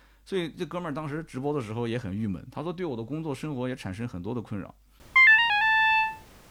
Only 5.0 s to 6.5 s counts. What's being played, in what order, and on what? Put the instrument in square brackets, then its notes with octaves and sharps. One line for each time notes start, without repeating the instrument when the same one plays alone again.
[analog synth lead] C6
A5
A#5
G#5
A5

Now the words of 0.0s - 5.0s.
所以这哥们儿当时直播的时候也很郁闷，他说对我的工作生活也产生很多的困扰。